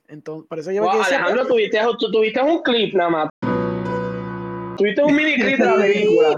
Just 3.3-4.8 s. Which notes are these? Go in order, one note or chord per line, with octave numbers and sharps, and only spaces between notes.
C#2 B2 F#3 B4
B4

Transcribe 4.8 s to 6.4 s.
Tuviste un mini clip de la película.